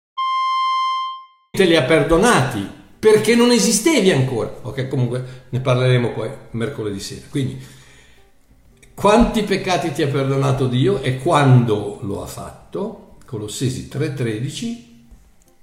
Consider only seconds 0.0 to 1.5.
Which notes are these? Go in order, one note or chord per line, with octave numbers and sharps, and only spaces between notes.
C6